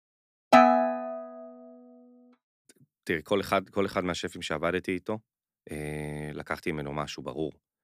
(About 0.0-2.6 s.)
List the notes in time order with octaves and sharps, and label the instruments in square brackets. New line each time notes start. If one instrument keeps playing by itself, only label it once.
[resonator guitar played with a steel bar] B3 E5 G#5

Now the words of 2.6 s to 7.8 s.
תראי, כל אחד, כל אחד מהשפים שעבדתי איתו, אה, לקחתי ממנו משהו ברור.